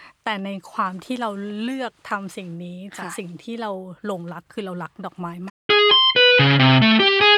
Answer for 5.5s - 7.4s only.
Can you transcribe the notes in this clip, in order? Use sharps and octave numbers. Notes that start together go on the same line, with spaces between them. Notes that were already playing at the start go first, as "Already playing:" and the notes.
G#4
C6
B4
C#3
C3
A3
G4
G#4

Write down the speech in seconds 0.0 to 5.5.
แต่ในความที่เราเลือกทำสิ่งนี้จากค่ะสิ่งที่เราหลงรักคือเรารักดอกไม้